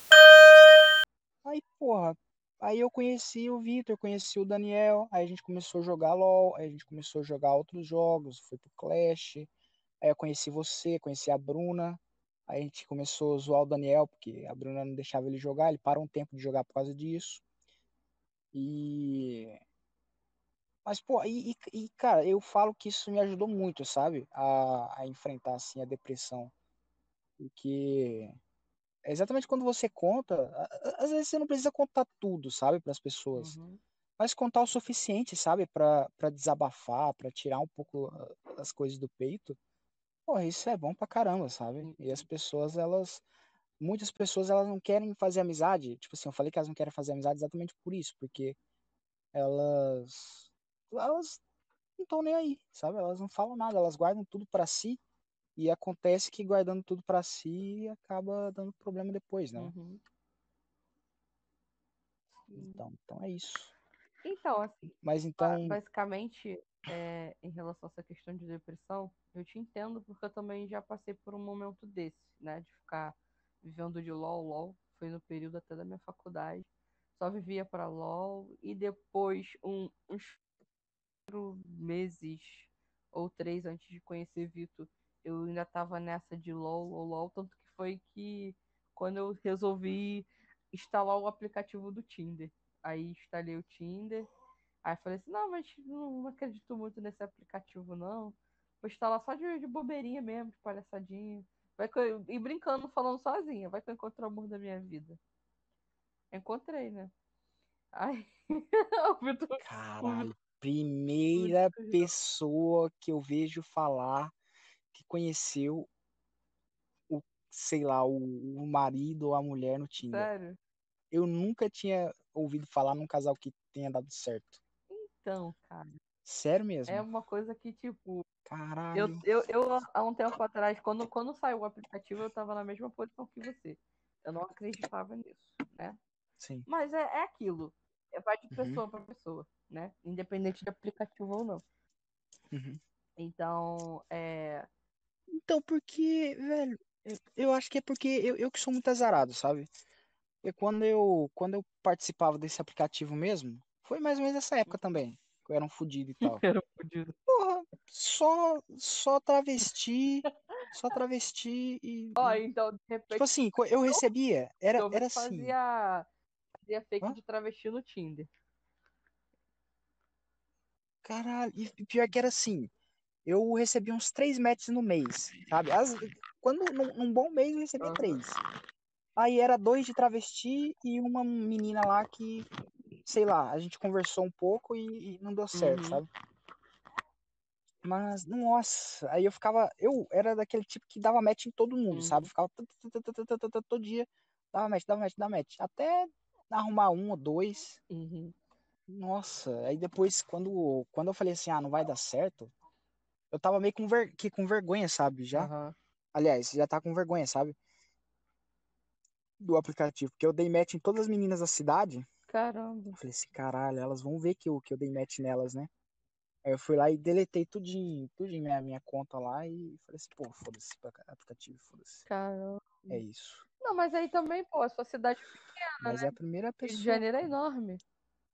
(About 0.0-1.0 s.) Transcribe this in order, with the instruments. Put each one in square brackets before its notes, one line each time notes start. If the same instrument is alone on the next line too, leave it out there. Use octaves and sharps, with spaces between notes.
[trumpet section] D#5 [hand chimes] G6 [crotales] G7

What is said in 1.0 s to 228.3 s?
Aí, porra, Aí eu conheci o Vitor, conheci o Daniel, aí a gente começou a jogar LOL, aí a gente começou a jogar outros jogos, foi pro Clash, aí eu conheci você, conheci a Bruna, aí a gente começou a zoar o Daniel, porque a Bruna não deixava ele jogar, ele parou um tempo de jogar por causa disso. E. Mas, pô, e, e cara, eu falo que isso me ajudou muito, sabe? A, a enfrentar, assim, a depressão. Porque é exatamente quando você conta, às vezes você não precisa contar tudo, sabe, para as pessoas, uhum. mas contar o suficiente, sabe, para desabafar, para tirar um pouco as coisas do peito. Pô, isso é bom pra caramba, sabe? E as pessoas, elas muitas pessoas elas não querem fazer amizade, tipo assim, eu falei que elas não querem fazer amizade exatamente por isso, porque elas elas não estão nem aí, sabe? Elas não falam nada, elas guardam tudo para si e acontece que guardando tudo para si acaba dando problema depois, né? Uhum. Então, então é isso. Então, assim. Mas então. Basicamente, é, em relação a essa questão de depressão, eu te entendo porque eu também já passei por um momento desse, né? De ficar vivendo de LOL, LOL. Foi no período até da minha faculdade. Só vivia para LOL. E depois, um, uns meses ou três antes de conhecer Vitor, eu ainda tava nessa de LOL, LOL, tanto que foi que quando eu resolvi instalar o aplicativo do Tinder. Aí instalei o Tinder. Aí falei assim, não, mas não acredito muito nesse aplicativo, não. Vou instalar só de, de bobeirinha mesmo, de palhaçadinha. Vai eu, e brincando, falando sozinha. Vai que eu encontro o amor da minha vida. Encontrei, né? Ai. Caralho, primeira pessoa que eu vejo falar que conheceu o, sei lá, o, o marido ou a mulher no Tinder. Sério? Eu nunca tinha ouvido falar num casal que tenha dado certo. Então, cara. Sério mesmo? É uma coisa que, tipo. Caralho. Eu, eu, eu, há um tempo atrás, quando, quando saiu o aplicativo, eu tava na mesma posição que você. Eu não acreditava nisso, né? Sim. Mas é, é aquilo. É, vai de uhum. pessoa uhum. para pessoa, né? Independente de aplicativo ou não. Uhum. Então, é. Então, porque, velho, eu acho que é porque eu, eu que sou muito azarado, sabe? E quando eu, quando eu participava desse aplicativo mesmo, foi mais ou menos essa época também. Que eu era um fudido e tal. era um fudido. Porra, só, só travesti, só travesti e. Ó, então, de repente. Tipo assim, eu recebia, era, era assim. Fazia, fazia fake Hã? de travesti no Tinder. Caralho, e pior que era assim, eu recebi uns três matches no mês, sabe? As, quando num, num bom mês eu recebi uhum. três. Aí era dois de travesti e uma menina lá que, sei lá, a gente conversou um pouco e, e não deu certo, uhum. sabe? Mas, nossa, aí eu ficava. Eu era daquele tipo que dava match em todo mundo, uhum. sabe? Ficava todo dia, dava match, dava match, dava match. Até arrumar um ou dois. Uhum. Nossa, aí depois, quando, quando eu falei assim, ah, não vai dar certo, eu tava meio com, ver, que, com vergonha, sabe? Já. Uhum. Aliás, já tá com vergonha, sabe? Do aplicativo. Porque eu dei match em todas as meninas da cidade. Caramba. Eu falei assim, caralho, elas vão ver que eu, que eu dei match nelas, né? Aí eu fui lá e deletei tudinho, tudinho minha, minha conta lá e falei assim, pô, foda-se, aplicativo, foda-se. Caramba. É isso. Não, mas aí também, pô, a sua cidade é pequena, Mas né? é a primeira pessoa. Rio de Janeiro é enorme.